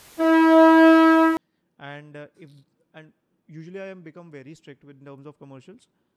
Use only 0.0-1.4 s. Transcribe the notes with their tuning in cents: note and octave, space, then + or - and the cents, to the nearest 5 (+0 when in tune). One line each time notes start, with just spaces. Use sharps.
E4 -35